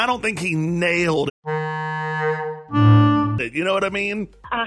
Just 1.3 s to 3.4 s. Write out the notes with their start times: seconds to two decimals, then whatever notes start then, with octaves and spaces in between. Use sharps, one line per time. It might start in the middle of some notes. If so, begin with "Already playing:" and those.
1.46 D#3
2.71 A2 D4